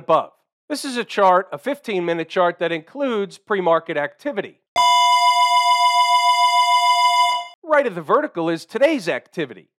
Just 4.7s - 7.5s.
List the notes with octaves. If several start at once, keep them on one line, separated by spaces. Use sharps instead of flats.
F5 B5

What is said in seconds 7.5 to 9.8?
Right of the vertical is today's activity.